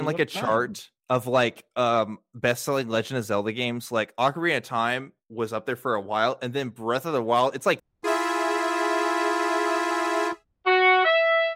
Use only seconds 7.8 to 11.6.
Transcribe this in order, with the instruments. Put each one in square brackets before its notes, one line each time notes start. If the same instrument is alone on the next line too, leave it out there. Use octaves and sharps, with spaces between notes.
[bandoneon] E4 F4 [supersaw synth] G#4 E5
[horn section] F#4
E5